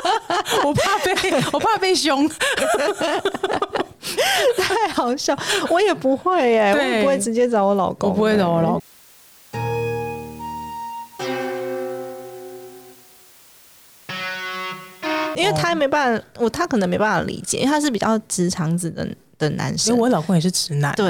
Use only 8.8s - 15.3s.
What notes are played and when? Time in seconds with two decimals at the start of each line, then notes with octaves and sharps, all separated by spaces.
9.53 D#2 A#2 A#4 G#5
10.39 A#5
11.19 B2 C4 F#4
14.10 F#3
15.03 D#4 F4 F#4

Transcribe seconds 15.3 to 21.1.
因为他没办法，我他可能没办法理解，因为他是比较直肠子的的男生。因生为。我老公也是直男，对。